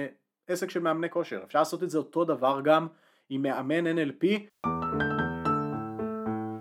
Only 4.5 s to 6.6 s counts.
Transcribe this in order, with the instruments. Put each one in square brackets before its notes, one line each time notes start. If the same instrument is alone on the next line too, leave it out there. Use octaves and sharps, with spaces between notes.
[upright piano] E2 D6
E6
D3 A3
G6
E6
E2 G6
D3 A3 E6
A2
A3
A2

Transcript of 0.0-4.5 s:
לעסק של מאמני כושר, אפשר לעשות את זה אותו דבר גם עם מאמן NLP